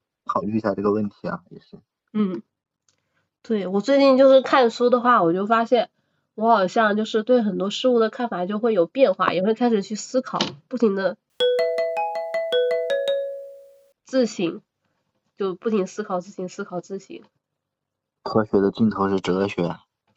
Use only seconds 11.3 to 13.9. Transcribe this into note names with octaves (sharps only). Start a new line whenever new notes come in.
B4
E5
E5
G#5
E5
E5
B4
E5
C#5
C#5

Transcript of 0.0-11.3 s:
考虑一下这个问题啊，也是。嗯，对我最近就是看书的话，我就发现我好像就是对很多事物的看法就会有变化，也会开始去思考，不停的。